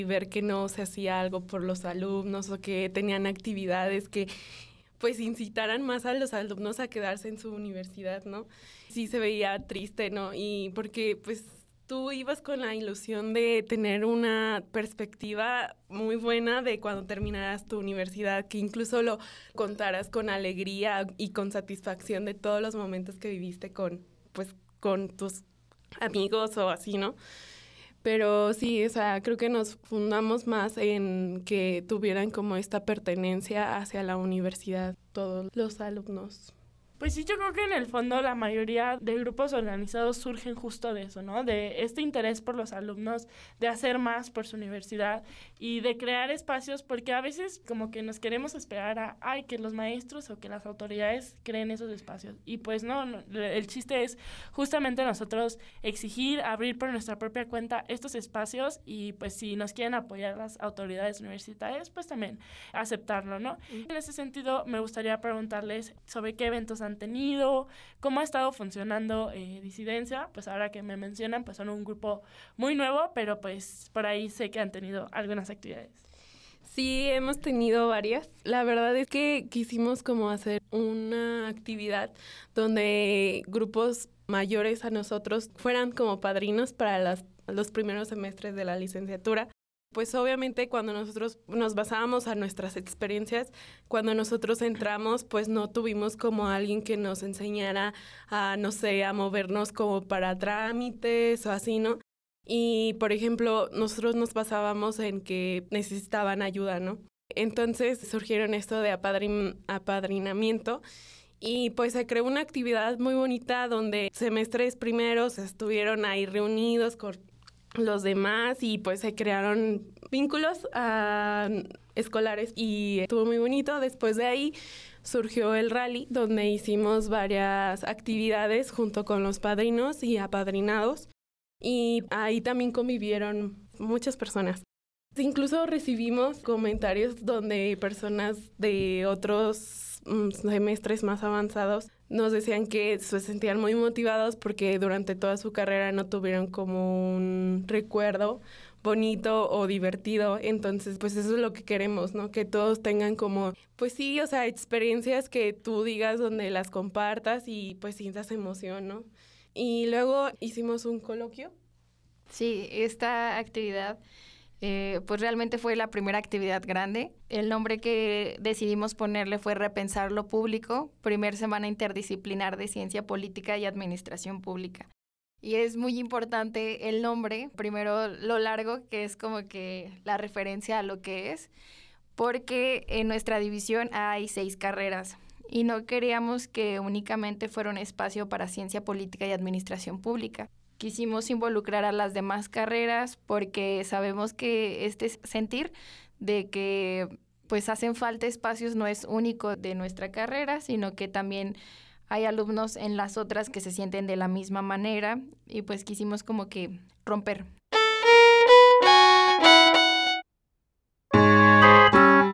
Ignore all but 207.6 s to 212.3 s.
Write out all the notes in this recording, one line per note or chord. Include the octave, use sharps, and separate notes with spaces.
A4
A#4
B4
F#4 G#5
E4 F#5
F#5
G#2 C#5
G#4 C5 B5
G3 C#4 E6